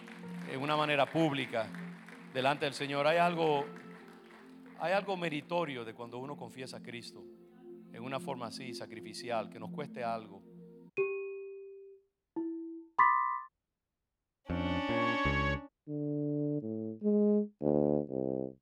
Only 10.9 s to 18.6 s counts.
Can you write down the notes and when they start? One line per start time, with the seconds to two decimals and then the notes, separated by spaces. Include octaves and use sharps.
10.97 G4 D#7
12.36 E4
12.99 B5 C6 D6 D#6 A6 B6
14.50 F2 C#4 D4
14.89 A#2 C#5
15.25 C#2
15.88 D3
16.62 A2
17.03 G#3
17.61 D2
18.09 C2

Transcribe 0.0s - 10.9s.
en una manera pública delante del Señor. Hay algo, hay algo meritorio de cuando uno confiesa a Cristo en una forma así, sacrificial, que nos cueste algo.